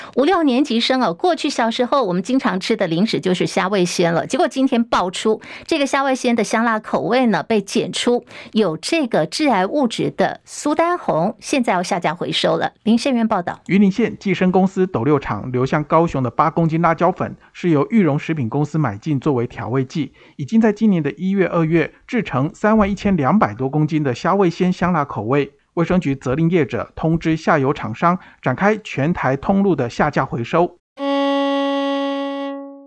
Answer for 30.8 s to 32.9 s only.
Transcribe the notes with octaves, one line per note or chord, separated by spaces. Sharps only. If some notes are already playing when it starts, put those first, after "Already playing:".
C#4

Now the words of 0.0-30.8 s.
五六年级生哦，过去小时候我们经常吃的零食就是虾味鲜了。结果今天爆出这个虾味鲜的香辣口味呢，被检出有这个致癌物质的苏丹红，现在要下架回收了。林宪元报道，云林县计生公司斗六厂流向高雄。的八公斤辣椒粉是由裕隆食品公司买进作为调味剂，已经在今年的一月、二月制成三万一千两百多公斤的虾味鲜香辣口味。卫生局责令业者通知下游厂商展开全台通路的下架回收。